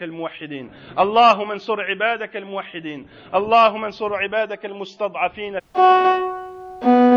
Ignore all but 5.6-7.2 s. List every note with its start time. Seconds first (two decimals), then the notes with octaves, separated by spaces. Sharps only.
5.77 F#4
6.83 B3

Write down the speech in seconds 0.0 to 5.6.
الموحدين. اللهم انصر عبادك الموحدين. اللهم انصر عبادك المستضعفين